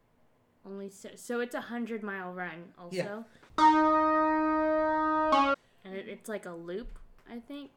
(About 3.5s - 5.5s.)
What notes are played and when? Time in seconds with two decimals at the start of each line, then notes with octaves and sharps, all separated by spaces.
3.58 D#4
5.32 C#4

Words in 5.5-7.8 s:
and it, it's like a loop. I think.